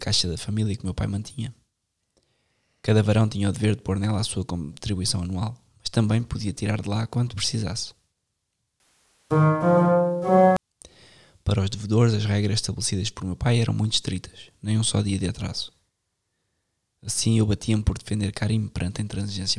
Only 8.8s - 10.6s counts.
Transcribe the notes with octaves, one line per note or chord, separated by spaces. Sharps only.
D#3
F3
F#3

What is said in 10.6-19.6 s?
Para os devedores, as regras estabelecidas por meu pai eram muito estritas, nem um só dia de atraso. Assim eu batia-me por defender Karim perante a intransigência